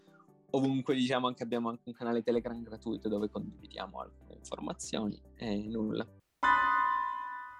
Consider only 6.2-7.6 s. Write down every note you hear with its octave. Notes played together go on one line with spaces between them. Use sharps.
B5 C6 D#6 F#6 A6